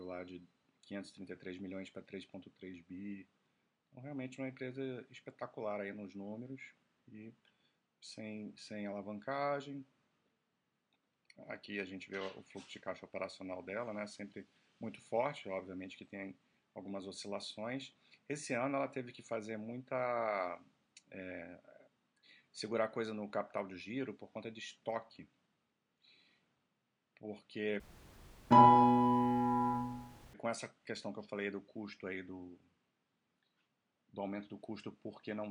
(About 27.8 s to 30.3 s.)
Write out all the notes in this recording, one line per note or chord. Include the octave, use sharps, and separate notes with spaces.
B2 G#5 B5